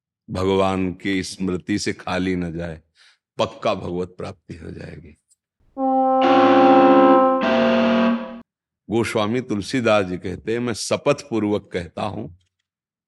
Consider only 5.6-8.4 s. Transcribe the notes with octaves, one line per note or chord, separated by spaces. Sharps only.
C4
C#4 F4 F#5
A#3 C5 E5